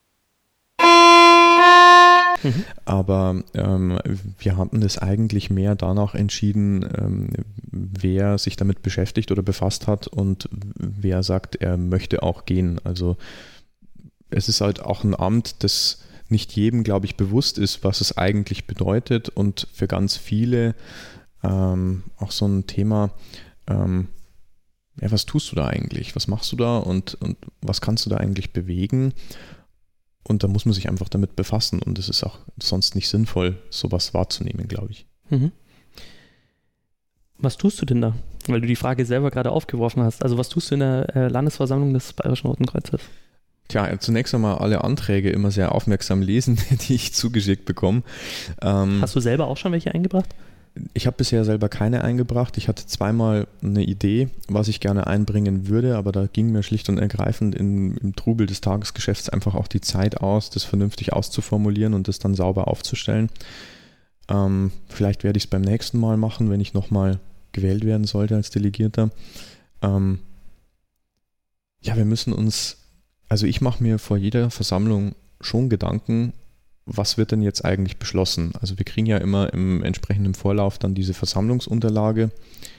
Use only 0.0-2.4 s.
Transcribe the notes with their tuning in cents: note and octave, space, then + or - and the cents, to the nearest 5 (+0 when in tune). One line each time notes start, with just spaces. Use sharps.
F4 -35
F4 +20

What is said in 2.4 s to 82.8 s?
Mhm. Aber ähm, wir hatten das eigentlich mehr danach entschieden, ähm, wer sich damit beschäftigt oder befasst hat und wer sagt, er möchte auch gehen. Also es ist halt auch ein Amt, das nicht jedem, glaube ich, bewusst ist, was es eigentlich bedeutet und für ganz viele ähm, auch so ein Thema, ähm, ja, was tust du da eigentlich? Was machst du da und, und was kannst du da eigentlich bewegen? Und da muss man sich einfach damit befassen und es ist auch sonst nicht sinnvoll, sowas wahrzunehmen, glaube ich. Mhm. Was tust du denn da? Weil du die Frage selber gerade aufgeworfen hast. Also was tust du in der äh, Landesversammlung des Bayerischen Roten Kreuzes? Tja, zunächst einmal alle Anträge immer sehr aufmerksam lesen, die ich zugeschickt bekomme. Ähm, Hast du selber auch schon welche eingebracht? Ich habe bisher selber keine eingebracht. Ich hatte zweimal eine Idee, was ich gerne einbringen würde, aber da ging mir schlicht und ergreifend in, im Trubel des Tagesgeschäfts einfach auch die Zeit aus, das vernünftig auszuformulieren und das dann sauber aufzustellen. Ähm, vielleicht werde ich es beim nächsten Mal machen, wenn ich nochmal gewählt werden sollte als Delegierter. Ähm, ja, wir müssen uns also ich mache mir vor jeder Versammlung schon Gedanken, was wird denn jetzt eigentlich beschlossen? Also wir kriegen ja immer im entsprechenden Vorlauf dann diese Versammlungsunterlage